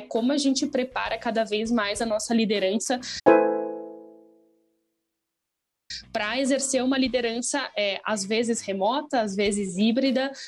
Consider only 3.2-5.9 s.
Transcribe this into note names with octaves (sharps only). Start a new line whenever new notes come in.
E4 A4 B4 C5 E5 G#5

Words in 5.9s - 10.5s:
para exercer uma liderança, é, às vezes remota, às vezes híbrida,